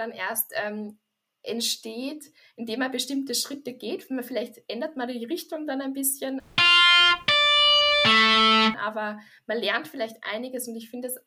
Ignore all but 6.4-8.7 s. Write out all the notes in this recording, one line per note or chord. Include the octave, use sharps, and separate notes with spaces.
F4
D5
A3